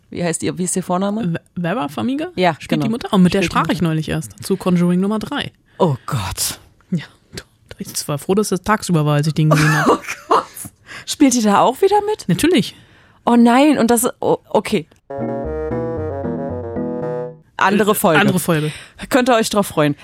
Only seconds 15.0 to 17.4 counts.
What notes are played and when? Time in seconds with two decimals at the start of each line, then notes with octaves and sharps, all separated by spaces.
15.10 C#3
15.18 B2 A#3 D#4 F#4
15.27 C#3
15.45 C#2 D#3
15.71 B2 E3 A#3 D#4 F#4
15.97 F#2 D#3
16.10 C#3
16.23 A#2 E3 G#3 B3 E4
16.36 C#3
16.50 F#2 B2
16.62 A#2
16.75 B2 E3 G#3 B3 E4
17.02 B2 D#3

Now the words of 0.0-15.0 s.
Wie heißt ihr, wie ist ihr Vorname? W- Wer war Famiga? Ja, Spielt genau. die Mutter? Oh, mit der Spielt die sprach ich neulich erst. Zu Conjuring Nummer 3. Oh Gott. Ich war froh, dass das tagsüber war, als ich den gesehen habe. Spielt die da auch wieder mit? Natürlich. Oh nein, und das, oh, okay.